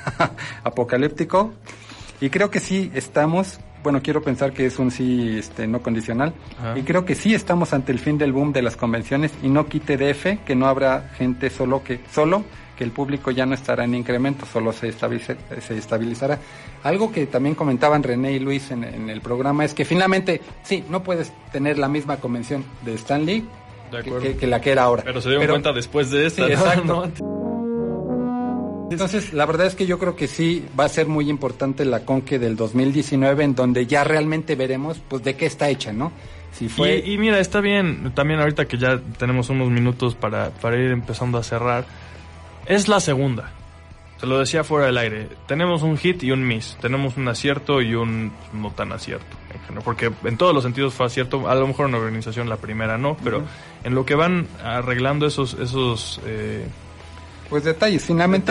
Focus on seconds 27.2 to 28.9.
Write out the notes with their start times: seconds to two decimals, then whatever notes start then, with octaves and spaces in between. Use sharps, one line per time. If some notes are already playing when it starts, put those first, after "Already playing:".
Already playing: F#2 D#3 G#3
27.40 A#3
27.74 D#2 D3 F#3
28.07 B3
28.39 F#2 D#3 G#3